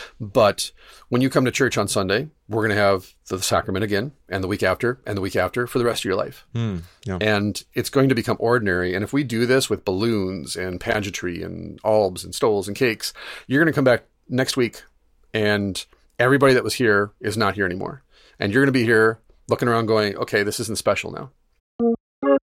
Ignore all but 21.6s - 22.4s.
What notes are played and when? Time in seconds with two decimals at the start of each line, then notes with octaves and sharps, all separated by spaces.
21.80 A#3
22.22 C#4 G#4 C#5